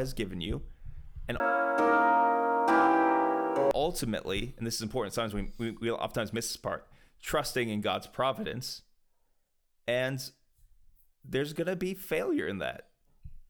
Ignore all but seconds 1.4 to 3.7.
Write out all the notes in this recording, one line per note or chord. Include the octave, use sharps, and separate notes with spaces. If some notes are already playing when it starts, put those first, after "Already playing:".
Already playing: A#3 C#4 E4
A#3 D#4 A#4
E3 A#3 E4 G4
C#3